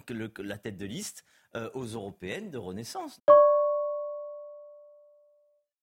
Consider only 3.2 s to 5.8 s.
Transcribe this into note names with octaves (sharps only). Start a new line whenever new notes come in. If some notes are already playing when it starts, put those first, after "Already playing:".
D5 C#6